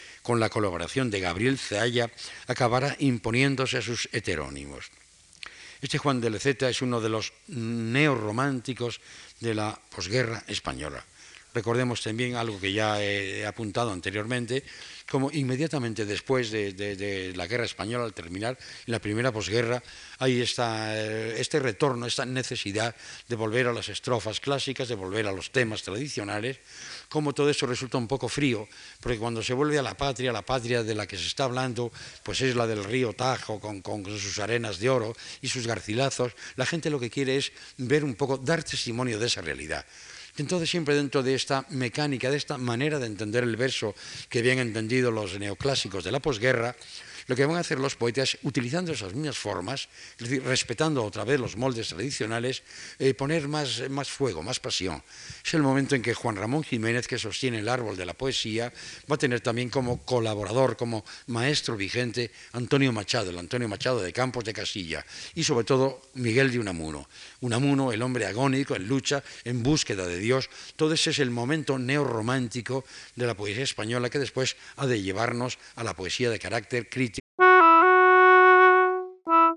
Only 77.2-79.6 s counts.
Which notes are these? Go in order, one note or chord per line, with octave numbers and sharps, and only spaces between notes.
F#4
E4
F#4
E4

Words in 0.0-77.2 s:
con la colaboración de Gabriel Cealla, acabará imponiéndose a sus heterónimos. Este Juan de Leceta es uno de los neorrománticos de la posguerra española. Recordemos también algo que ya he apuntado anteriormente, como inmediatamente después de, la guerra española, al terminar la primera posguerra, hay esta, eh, este retorno, esta necesidad de volver a las estrofas clásicas, de volver a los temas tradicionales, como todo esto resulta un poco frío, porque cuando se vuelve a la patria, la patria de la que se está hablando, pues es la del río Tajo, con, con sus arenas de oro y sus garcilazos, la gente lo que quiere es ver un poco, dar testimonio de esa realidad. Entonces siempre dentro de esta mecánica, de esta manera de entender el verso que habían entendido los neoclásicos de la posguerra, lo que van a hacer los poetas, utilizando esas mismas formas, es decir, respetando otra vez los moldes tradicionales, eh, poner más, más fuego, más pasión. Es el momento en que Juan Ramón Jiménez, que sostiene el árbol de la poesía, va a tener también como colaborador, como maestro vigente, Antonio Machado, el Antonio Machado de Campos de Casilla, y sobre todo Miguel de Unamuno. Unamuno, el hombre agónico, en lucha, en búsqueda de Dios. Todo ese es el momento neorromántico de la poesía española que después ha de llevarnos a la poesía de carácter crítico